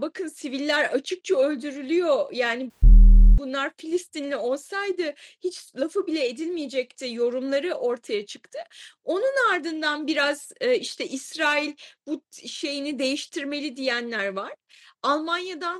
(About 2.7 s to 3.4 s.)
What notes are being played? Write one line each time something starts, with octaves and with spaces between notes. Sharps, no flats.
D#1